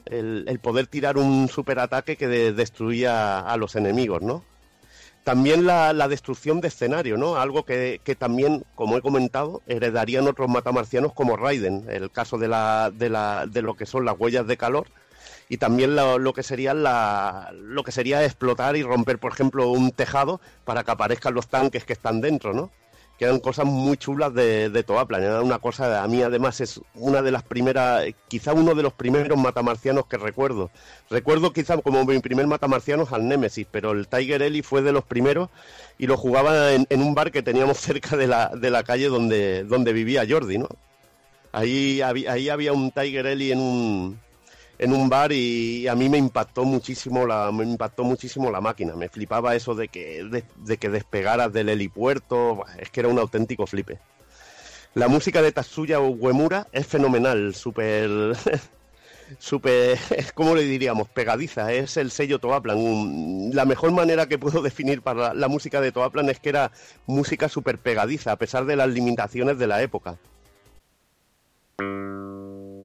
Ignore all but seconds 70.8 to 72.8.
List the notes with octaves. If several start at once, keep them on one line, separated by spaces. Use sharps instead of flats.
G2